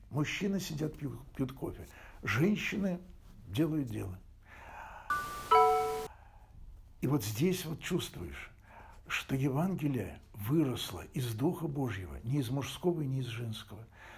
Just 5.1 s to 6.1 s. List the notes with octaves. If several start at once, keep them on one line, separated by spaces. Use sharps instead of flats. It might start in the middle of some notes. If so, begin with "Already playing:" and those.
Already playing: D6 F#6
A4 F#5 B5 E6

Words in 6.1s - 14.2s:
И вот здесь вот чувствуешь, что Евангелие выросло из Духа Божьего, не из мужского и не из женского.